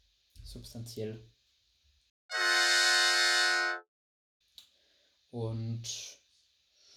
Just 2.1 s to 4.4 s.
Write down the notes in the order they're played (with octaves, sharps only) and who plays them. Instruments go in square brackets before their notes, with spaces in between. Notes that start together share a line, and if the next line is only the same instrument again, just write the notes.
[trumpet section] F4 A4 C5 D#5 F#5